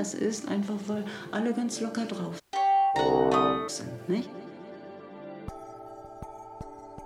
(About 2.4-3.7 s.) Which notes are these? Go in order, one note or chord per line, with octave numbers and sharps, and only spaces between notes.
G4 C#5
C2 D3 F#4 A#5
A3 D#6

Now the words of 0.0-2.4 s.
das ist, einfach weil alle ganz locker drauf